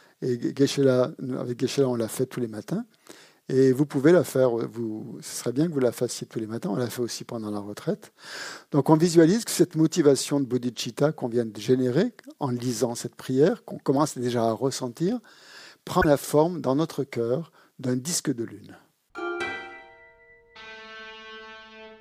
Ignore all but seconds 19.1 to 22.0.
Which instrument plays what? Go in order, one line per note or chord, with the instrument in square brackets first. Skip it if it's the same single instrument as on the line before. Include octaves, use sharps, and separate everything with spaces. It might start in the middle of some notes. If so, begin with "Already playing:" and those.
[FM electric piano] F4 G#4 D6 [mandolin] G5 F6
[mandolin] A#4 [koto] E5 G5 [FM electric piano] B6
[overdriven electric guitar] A3